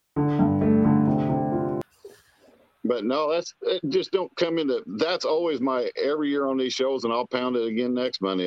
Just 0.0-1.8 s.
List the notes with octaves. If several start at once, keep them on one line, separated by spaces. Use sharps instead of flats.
D3
G2
A3
D3
C3
C3
F4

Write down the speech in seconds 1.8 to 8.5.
But no, that's just don't come into. That's always my every year on these shows, and I'll pound it again next Monday